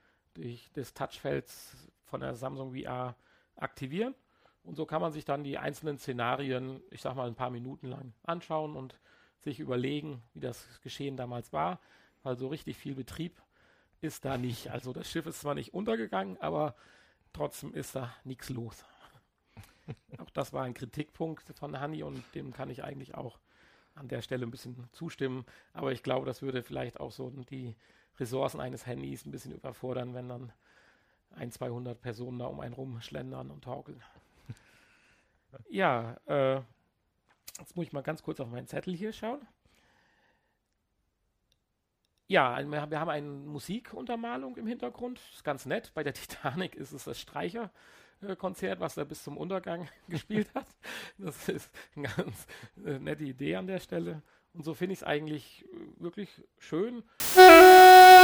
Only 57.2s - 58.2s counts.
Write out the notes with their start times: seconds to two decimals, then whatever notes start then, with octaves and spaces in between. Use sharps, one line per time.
57.38 F#4
57.49 E4
57.60 F#4